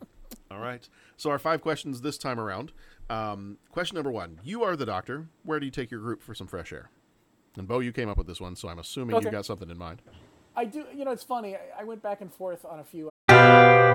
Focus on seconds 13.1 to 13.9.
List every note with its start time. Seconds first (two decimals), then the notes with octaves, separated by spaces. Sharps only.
13.29 B2 B3 G4 C5 F5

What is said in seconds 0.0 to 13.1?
All right. So our five questions this time around. Um, question number one: You are the doctor. Where do you take your group for some fresh air? And Bo, you came up with this one, so I'm assuming you Okay. got something in mind. I do. You know, it's funny. I, I went back and forth on a few.